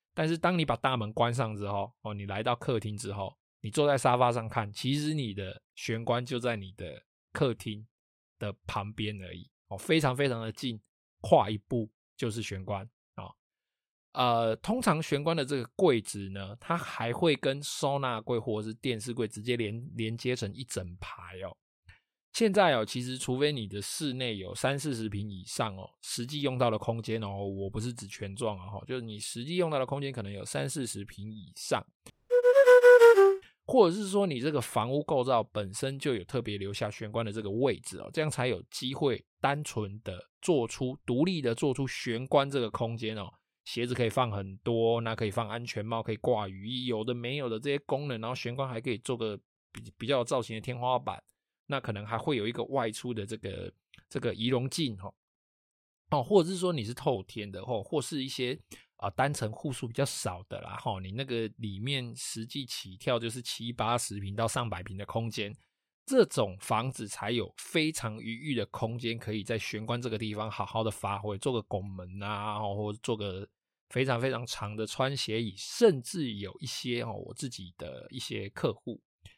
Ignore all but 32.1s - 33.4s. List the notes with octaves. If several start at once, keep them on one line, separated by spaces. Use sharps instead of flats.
B4
B4
C#5
B4
B4
A#4
G4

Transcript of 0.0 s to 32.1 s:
但是当你把大门关上之后，哦，你来到客厅之后，你坐在沙发上看，其实你的玄关就在你的客厅的旁边而已，哦，非常非常的近，跨一步就是玄关。呃，通常玄关的这个柜子呢，它还会跟收纳柜或者是电视柜直接连连接成一整排哦。现在哦，其实除非你的室内有三四十平以上哦，实际用到的空间哦，我不是指全幢啊哈，就是你实际用到的空间可能有三四十平以上，